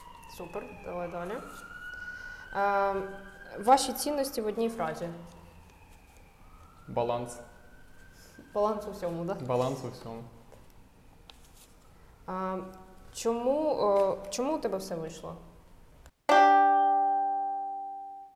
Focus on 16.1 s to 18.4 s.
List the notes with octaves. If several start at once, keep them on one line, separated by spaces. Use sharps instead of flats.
D4 G4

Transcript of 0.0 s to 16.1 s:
Супер, давай далі. Е, ваші цінності в одній фразі. Баланс. Баланс у всьому, так? Да? Баланс у всьому. А, чому, е, чому у тебе все вийшло?